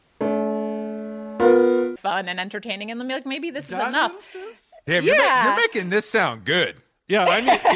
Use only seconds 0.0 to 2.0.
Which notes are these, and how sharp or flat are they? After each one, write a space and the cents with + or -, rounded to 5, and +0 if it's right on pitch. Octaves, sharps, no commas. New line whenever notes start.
A3 -30 C#4 +45
B3 +0 F4 +30 A#4 +0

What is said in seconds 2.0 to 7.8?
fun and entertaining and like maybe this is enough. damn, you're, ma- you're making this sound good. Yeah, I need.